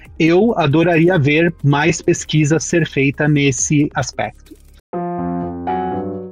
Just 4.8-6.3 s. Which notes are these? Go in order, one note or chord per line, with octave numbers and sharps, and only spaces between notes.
F3
F2
F2
F#3 F#5 G#5
G2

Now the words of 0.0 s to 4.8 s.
Eu adoraria ver mais pesquisa ser feita nesse aspecto.